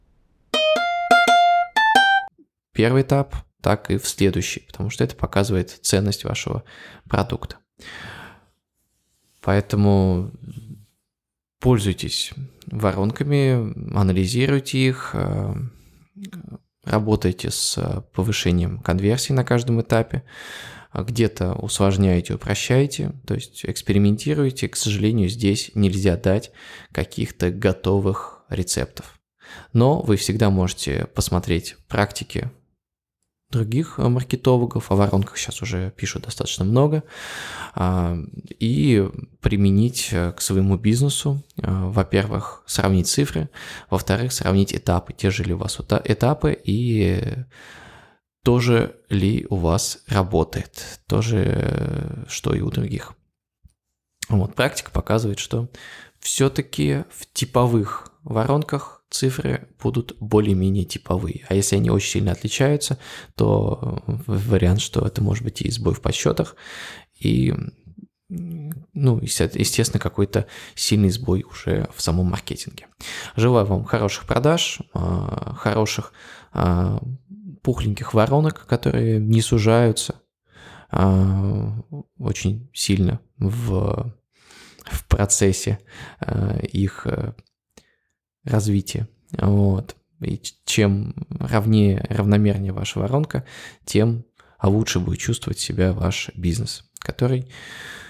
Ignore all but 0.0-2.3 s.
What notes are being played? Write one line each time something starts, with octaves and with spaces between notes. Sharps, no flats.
D#5
F5
F5
F5
A5
G5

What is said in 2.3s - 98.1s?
первый этап, так и в следующий, потому что это показывает ценность вашего продукта. Поэтому пользуйтесь воронками, анализируйте их, э, работайте с повышением конверсии на каждом этапе, где-то усложняете, упрощаете, то есть экспериментируйте. К сожалению, здесь нельзя дать каких-то готовых рецептов. Но вы всегда можете посмотреть практики других э, маркетологов, о воронках сейчас уже пишут достаточно много, а, и применить э, к своему бизнесу, э, во-первых, сравнить цифры, во-вторых, сравнить этапы, те же ли у вас этапы и тоже ли у вас работает, тоже что и у других. Вот, практика показывает, что все-таки в типовых воронках цифры будут более-менее типовые. А если они очень сильно отличаются, то вариант, что это может быть и сбой в подсчетах, и ну, естественно, какой-то сильный сбой уже в самом маркетинге. Желаю вам хороших продаж, а, хороших а, пухленьких воронок, которые не сужаются очень сильно в, в процессе их развития. Вот. И чем равнее, равномернее ваша воронка, тем лучше будет чувствовать себя ваш бизнес, который